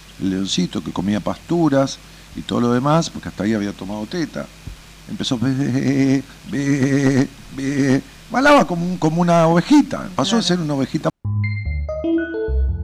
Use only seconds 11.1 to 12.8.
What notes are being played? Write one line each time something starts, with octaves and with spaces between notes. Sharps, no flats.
G#2
C7
D2
D#5
E4
F#6
A4
C2
F2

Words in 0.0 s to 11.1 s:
el leoncito que comía pasturas y todo lo demás, porque hasta ahí había tomado teta. Empezó, ve, ve, ve, balaba como, un- como una ovejita, pasó a ser una ovejita